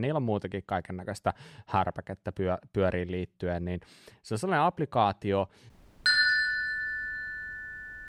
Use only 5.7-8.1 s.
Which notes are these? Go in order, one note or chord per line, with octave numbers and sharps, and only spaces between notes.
F#6 A6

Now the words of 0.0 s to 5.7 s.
niillä on muutakin kaiken näköistä härpäkettä pyö, pyöriin liittyen, niin se on sellainen applikaatio,